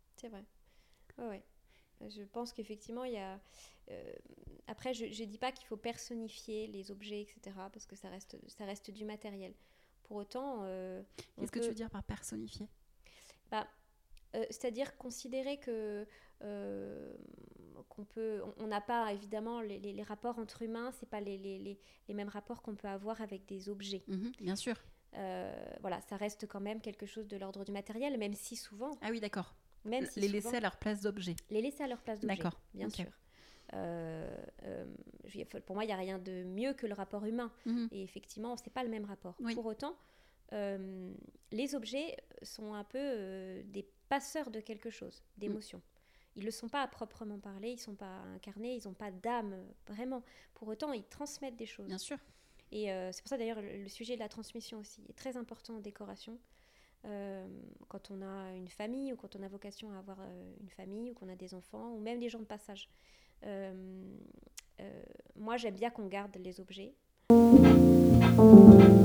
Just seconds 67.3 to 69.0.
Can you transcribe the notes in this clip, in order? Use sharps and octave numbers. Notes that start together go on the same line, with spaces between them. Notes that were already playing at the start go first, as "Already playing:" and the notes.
Already playing: A#3
F2 D3 F3
A#2 F3
A3
G3
A2 F3 G3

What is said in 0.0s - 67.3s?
c'est vrai. Ouais, ouais. Je pense qu'effectivement, il y a. Euh, après, je ne dis pas qu'il faut personnifier les objets, etc., parce que ça reste, ça reste du matériel. Pour autant. Qu'est-ce que tu veux dire par personnifier? Bah, euh, c'est-à-dire considérer que euh, qu'on peut, on n'a pas évidemment les, les, rapports entre humains, c'est pas les, les, les, mêmes rapports qu'on peut avoir avec des objets. Mhm, bien sûr. Euh, voilà, ça reste quand même quelque chose de l'ordre du matériel, même si souvent. Ah oui, d'accord. Même si les laisser à leur place d'objet. Les laisser à leur place d'objet. D'accord. Bien sûr. pour moi, il n'y a rien de mieux que le rapport humain. Mhm. Et effectivement, c'est pas le même rapport. Pour autant, les objets sont un peu des passeurs de quelque chose, d'émotion. Ils ne le sont pas à proprement parler, ils ne sont pas incarnés, ils n'ont pas d'âme, vraiment. Pour autant, ils transmettent des choses. Bien sûr. Et euh, c'est pour ça d'ailleurs le, sujet de la transmission aussi est très important en décoration. Euh, quand on a une famille ou quand on a vocation à avoir euh, une famille ou qu'on a des enfants ou même des gens de passage. moi, j'aime bien qu'on garde les objets.